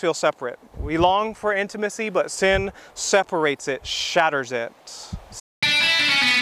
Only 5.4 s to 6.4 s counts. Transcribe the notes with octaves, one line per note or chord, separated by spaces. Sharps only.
D4
E4
D4
C#4
B3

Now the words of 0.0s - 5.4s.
feel separate. We long for intimacy, but sin separates it, shatters it. It's